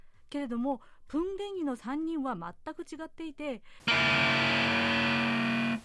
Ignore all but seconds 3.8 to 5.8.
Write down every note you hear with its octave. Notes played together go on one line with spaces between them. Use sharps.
A#3 E4